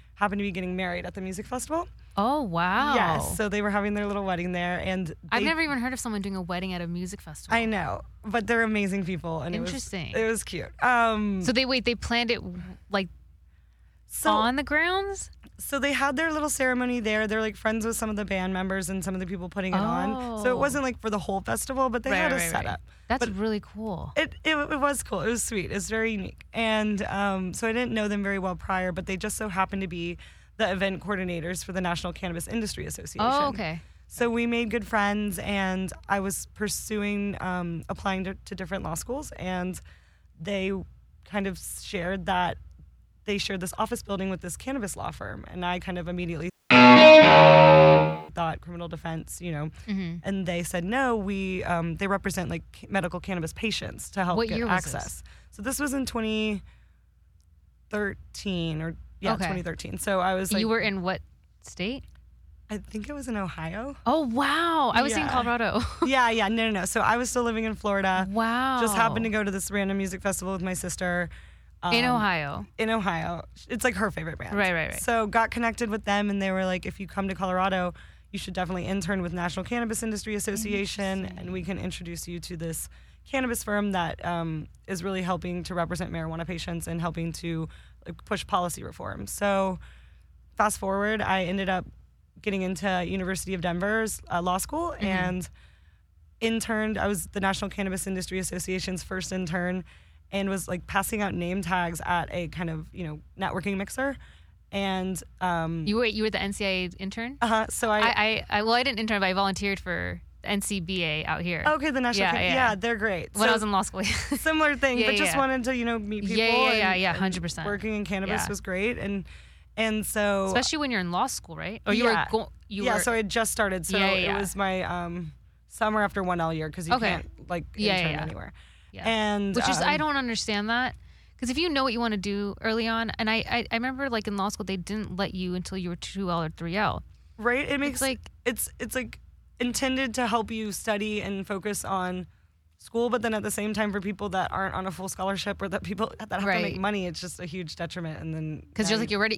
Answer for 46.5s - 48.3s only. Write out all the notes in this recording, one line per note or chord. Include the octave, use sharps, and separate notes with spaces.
B2
D#4
D#2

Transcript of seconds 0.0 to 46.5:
happened to be getting married at the music festival. Oh wow. Yes. So they were having their little wedding there, and I've never even heard of someone doing a wedding at a music festival. I know, but they're amazing people, and Interesting. It was, it was cute. Um, So they wait. They planned it like so on the grounds. so they had their little ceremony there. They're like friends with some of the band members and some of the people putting it on. So Oh. it wasn't like for the whole festival, but they had a setup. That's But really cool. it, it, it was cool. It was sweet. It's very unique. And um, so I didn't know them very well prior, but they just so happened to be the event coordinators for the National Cannabis Industry Association. oh, okay. So we made good friends, and I was pursuing um, applying to, to different law schools, and they kind of shared that they shared this office building with this cannabis law firm, and I kind of immediately